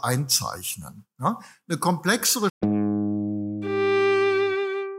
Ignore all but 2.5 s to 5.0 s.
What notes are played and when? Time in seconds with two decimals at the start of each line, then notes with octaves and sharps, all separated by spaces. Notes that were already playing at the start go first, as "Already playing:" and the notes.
2.63 G#2
3.67 G4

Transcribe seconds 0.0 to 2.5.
einzeichnen. Ja? Eine komplexere